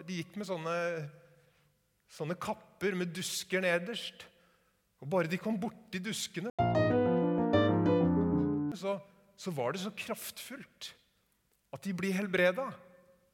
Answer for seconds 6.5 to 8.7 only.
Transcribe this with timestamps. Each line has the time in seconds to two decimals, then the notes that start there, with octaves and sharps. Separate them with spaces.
6.59 A#1 F5
6.75 G#2 D#5
6.90 B3 B4
7.06 F3
7.22 D4
7.38 A#3
7.53 G#2 D5
7.69 F3
7.86 D4 B4
8.01 F2
8.16 G#3
8.32 D3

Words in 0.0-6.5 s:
De gikk med sånne, sånne kapper med dusker nederst. Og Bare de kom borti duskene,